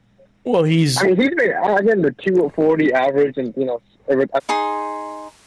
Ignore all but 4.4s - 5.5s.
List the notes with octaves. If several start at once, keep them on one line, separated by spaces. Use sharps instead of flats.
D#4 G#4 C6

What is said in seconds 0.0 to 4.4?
Well, he's I mean, he's been again the two forty average, and you know, I